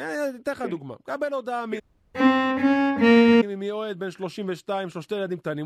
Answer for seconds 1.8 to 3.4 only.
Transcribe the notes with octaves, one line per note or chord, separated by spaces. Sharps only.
C4
C#4
A#3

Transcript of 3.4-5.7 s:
מאוהד בן 32, שלושתי ילדים קטנים.